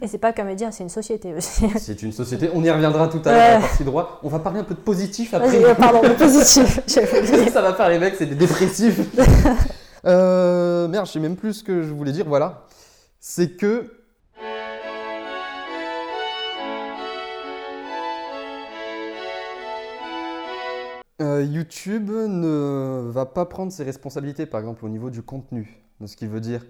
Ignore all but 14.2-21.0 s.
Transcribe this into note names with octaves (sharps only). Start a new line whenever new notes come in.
A3 F#4 A4 C#5
A3 C#4 E4 C#5 E5
C#4 F#4 C#5 F#5
E4 B4 E5 A5
F#4 A4 F#5
A3 C#4 E4
F#4 A4 E5
C#4 F#4 A4
E4 B4 A5
C#4 A4 C#5 E5
A3 E4 A4 C#5
F#4 A4 C#5 E5
B3 A4 E5 A5
E4 B4 F#5 A5
B3 F#4 B4 E5